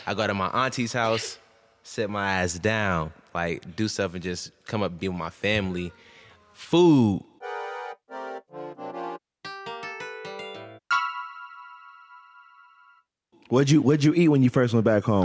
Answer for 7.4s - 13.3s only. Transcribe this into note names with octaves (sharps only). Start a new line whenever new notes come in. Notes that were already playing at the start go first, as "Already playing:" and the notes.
G#4 A#4 B4 D5 F#5 G5
A3 C4 G4 A#4 D5
D3 F3
C3 F#3 A#3 C4 D4
F3 A#3 C#4 D4 F4 G4
G4
A#3
A4
B4
G3
F5
A2
B5 C#6 E6 F6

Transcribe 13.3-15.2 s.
What'd you What'd you eat when you first went back home?